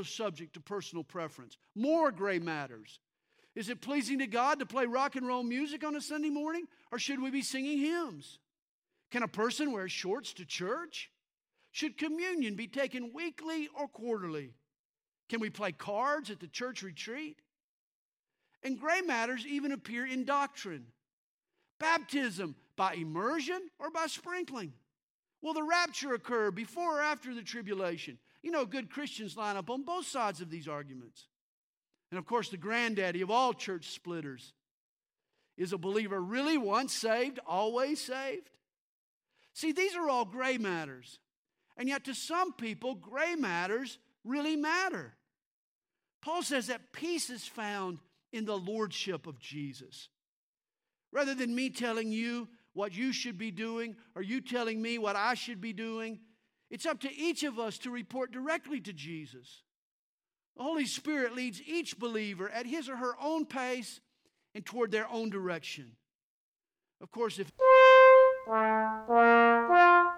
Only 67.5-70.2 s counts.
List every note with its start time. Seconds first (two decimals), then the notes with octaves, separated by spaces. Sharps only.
67.61 C5
68.49 A3
69.09 A#3
69.69 F4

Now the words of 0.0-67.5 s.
subject to personal preference. More gray matters. Is it pleasing to God to play rock and roll music on a Sunday morning, or should we be singing hymns? Can a person wear shorts to church? Should communion be taken weekly or quarterly? Can we play cards at the church retreat? And gray matters even appear in doctrine. Baptism by immersion or by sprinkling? Will the rapture occur before or after the tribulation? You know, good Christians line up on both sides of these arguments. And of course, the granddaddy of all church splitters is a believer really once saved, always saved? See, these are all gray matters. And yet, to some people, gray matters really matter. Paul says that peace is found in the lordship of Jesus. Rather than me telling you what you should be doing or you telling me what I should be doing, it's up to each of us to report directly to Jesus. The Holy Spirit leads each believer at his or her own pace and toward their own direction. Of course, if